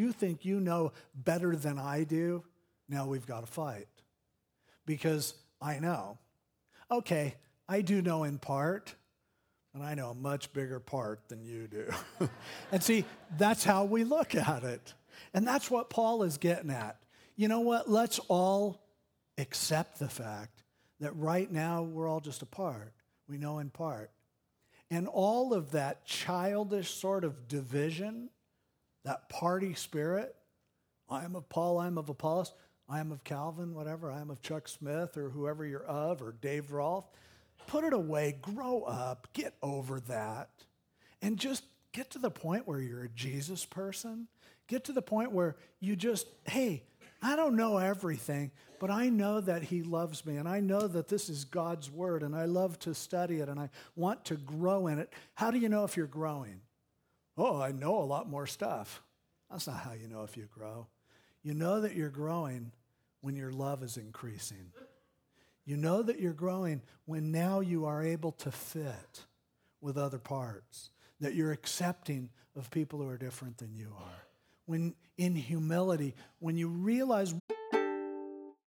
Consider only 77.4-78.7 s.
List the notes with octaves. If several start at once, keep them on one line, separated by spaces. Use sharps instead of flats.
A4
D4 G4 A4 A5